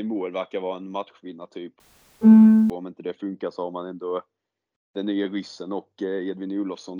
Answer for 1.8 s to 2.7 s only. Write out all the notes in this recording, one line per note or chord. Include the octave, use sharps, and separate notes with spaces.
A3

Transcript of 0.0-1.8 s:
mål verkar vara en matchvinnartyp